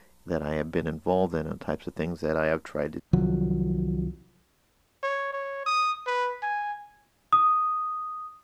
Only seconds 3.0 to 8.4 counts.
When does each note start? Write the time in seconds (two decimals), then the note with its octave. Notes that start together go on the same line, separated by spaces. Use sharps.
3.13 C2 D#3 F3 F#3
5.03 C#5
5.33 C#5
5.66 D#6
6.07 B4
6.42 G#5
7.33 D#6